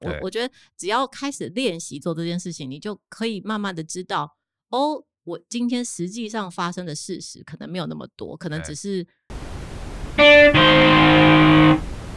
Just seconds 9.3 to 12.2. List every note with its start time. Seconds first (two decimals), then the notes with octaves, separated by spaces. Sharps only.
10.19 D4
10.54 D#3 C5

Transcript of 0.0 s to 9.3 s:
我我觉得只要开始练习做这件事情，你就可以慢慢的知道哦。我今天实际上发生的事实可能没有那么多，可能只是